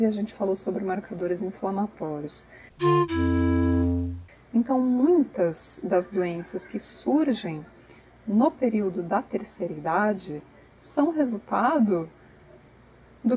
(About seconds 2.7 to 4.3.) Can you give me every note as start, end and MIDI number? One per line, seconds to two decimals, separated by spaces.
2.80 3.01 50
2.80 3.02 65
3.08 4.25 41
3.08 3.81 64